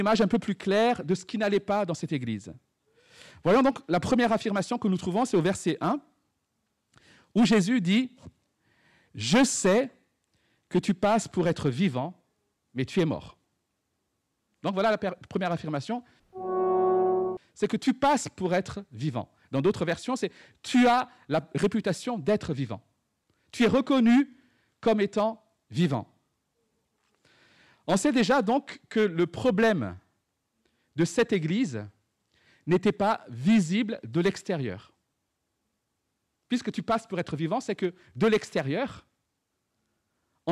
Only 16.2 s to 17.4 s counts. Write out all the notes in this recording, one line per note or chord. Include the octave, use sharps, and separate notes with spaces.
A#2 F#3 A3 F#4